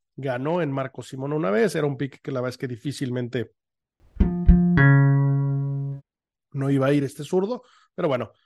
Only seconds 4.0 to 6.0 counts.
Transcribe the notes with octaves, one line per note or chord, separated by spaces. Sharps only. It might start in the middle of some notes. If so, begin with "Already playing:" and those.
F3
F3
C#3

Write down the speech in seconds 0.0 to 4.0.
Ganó en Marco Simón una vez. Era un pick que la verdad es que difícilmente